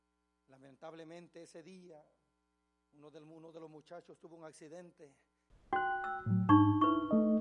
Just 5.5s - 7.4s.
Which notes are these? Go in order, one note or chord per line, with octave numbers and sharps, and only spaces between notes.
F#4 G5 F#6
E6
A2 F#3
G#2 D4 D#4 C#6
E4 B4 C#6
A3 D#5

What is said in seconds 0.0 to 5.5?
Lamentablemente ese día uno, de los muchachos tuvo un accidente